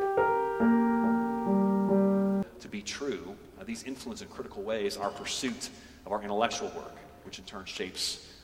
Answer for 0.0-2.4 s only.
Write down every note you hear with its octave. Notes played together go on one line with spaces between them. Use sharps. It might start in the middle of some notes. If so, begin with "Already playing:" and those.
Already playing: G4
A#4
A#3
A#3
G3
G3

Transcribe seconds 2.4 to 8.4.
to be true, uh, these influence in critical ways our pursuit of our intellectual work, which in turn shapes